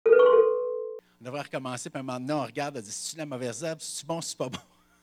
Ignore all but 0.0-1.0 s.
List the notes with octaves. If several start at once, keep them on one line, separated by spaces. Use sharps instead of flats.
A4
B4
C#6
C6
A4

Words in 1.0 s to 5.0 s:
On devrait recommencer, puis à un moment donné, on regarde, on dit, c'est-tu la mauvaise herbe, c'est-tu bon, c'est pas bon?